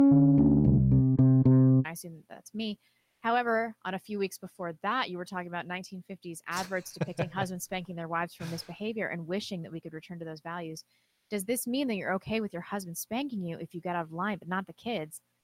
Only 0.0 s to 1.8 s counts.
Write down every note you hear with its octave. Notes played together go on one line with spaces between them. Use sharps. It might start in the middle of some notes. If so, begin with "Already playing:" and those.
Already playing: C#4
D3
D2
C2
C3
C3
C3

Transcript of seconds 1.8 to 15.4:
I assume that that's me. However, on a few weeks before that, you were talking about 1950s adverts depicting husbands spanking their wives for misbehavior and wishing that we could return to those values. Does this mean that you're okay with your husband spanking you if you get out of line, but not the kids?